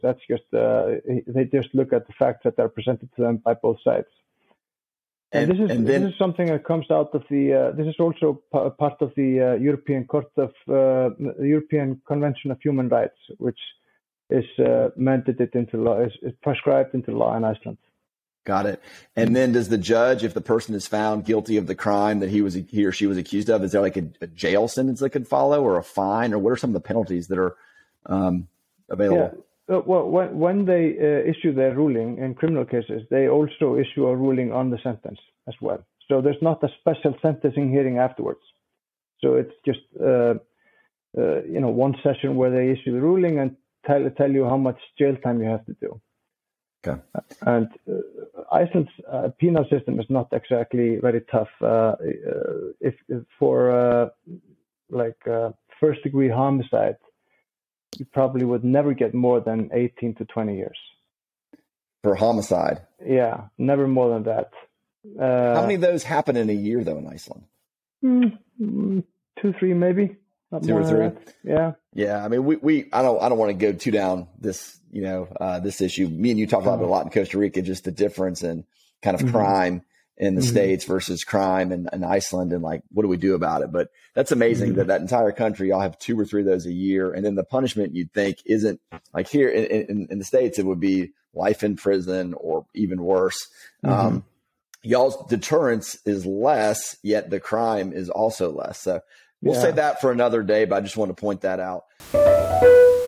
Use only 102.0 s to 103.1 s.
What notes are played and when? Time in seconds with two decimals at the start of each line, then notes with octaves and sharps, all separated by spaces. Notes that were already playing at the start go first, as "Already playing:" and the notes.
102.14 D5
102.26 E5
102.38 E5
102.50 F#5
102.62 B4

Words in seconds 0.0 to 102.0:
That's just uh, they just look at the facts that are presented to them by both sides. And, and this is then, this is something that comes out of the. Uh, this is also p- part of the uh, European Court of the European Convention of Human Rights, which is mandated into law, is, is prescribed into law in Iceland. Got it. And then does the judge, if the person is found guilty of the crime that he was he or she was accused of, is there like a, a jail sentence that could follow, or a fine, or what are some of the penalties that are um, available? Yeah. Uh, well, when, when they uh, issue their ruling in criminal cases, they also issue a ruling on the sentence as well. So there's not a special sentencing hearing afterwards. So it's just uh, uh you know one session where they issue the ruling and tell tell you how much jail time you have to do. Okay. And uh, Iceland's uh, penal system is not exactly very tough. Uh, uh if, if, for uh, like uh, first degree homicide, you probably would never get more than 18 to 20 years. For homicide? Yeah, never more than that. How many of those happen in a year, though, in Iceland? Mm, mm two, three, maybe. Two or three. Yeah. Yeah. I mean, we, we, I don't, I don't want to go too down this, you know, uh, this issue. Me and you talked about it a lot in Costa Rica, just the difference in kind of mm-hmm. crime in the mm-hmm. States versus crime in, in, Iceland and like, what do we do about it? But that's amazing mm-hmm. that that entire country, y'all have two or three of those a year. And then the punishment you'd think isn't like here in, in, in the States, it would be life in prison or even worse. Mm-hmm. Um, y'all's deterrence is less, yet the crime is also less. So We'll yeah. say that for another day, but I just want to point that out.